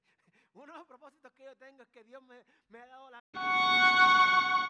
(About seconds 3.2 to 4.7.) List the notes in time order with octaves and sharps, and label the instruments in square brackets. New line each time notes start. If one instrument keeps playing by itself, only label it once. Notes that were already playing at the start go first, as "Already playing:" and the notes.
[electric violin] F#5 C#6